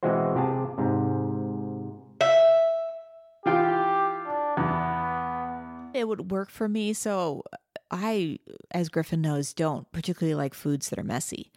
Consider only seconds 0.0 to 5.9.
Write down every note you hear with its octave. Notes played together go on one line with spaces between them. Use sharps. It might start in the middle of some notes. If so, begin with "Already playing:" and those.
B2 E3 G#3 C4 F#4 C5
C3 G4 G#4 A5
G#2 C3
E5
E3 F4 G4 G5
D4
E2 B3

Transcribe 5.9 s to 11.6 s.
It would work for me. So I, as Griffin knows, don't particularly like foods that are messy.